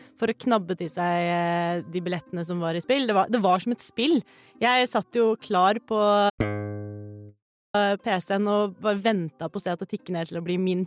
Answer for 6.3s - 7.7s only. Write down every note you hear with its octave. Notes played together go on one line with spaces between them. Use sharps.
G#2